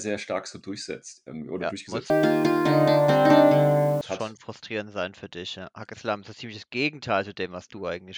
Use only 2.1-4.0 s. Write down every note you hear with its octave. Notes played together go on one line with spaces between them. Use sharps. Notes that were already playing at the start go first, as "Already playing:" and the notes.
Already playing: D#3 G4
A#3 F4
F4
D3 D#4
D4
G3 C4
D#4
D4
D3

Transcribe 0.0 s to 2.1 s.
sehr stark so durchsetzt irgendwie oder ja, durchgesetzt